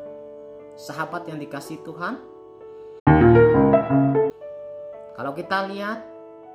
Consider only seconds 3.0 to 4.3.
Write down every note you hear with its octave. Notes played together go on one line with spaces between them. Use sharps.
D#2
A#2
A#4
C#2
E5
C#3
A4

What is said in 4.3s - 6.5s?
kalau kita lihat